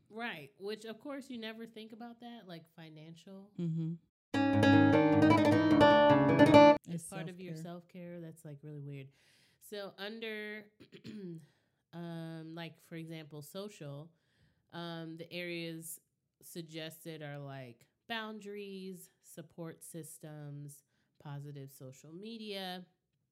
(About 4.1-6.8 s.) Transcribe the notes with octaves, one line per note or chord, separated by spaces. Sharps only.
G#2 C#4
G#2
C#4
D#3
D#3 D4
G#2
D#4
G#2 E4
D#4
D4
E3 D#4
D2
D4
D2
C#3
E3
D4
D2 D#4
D4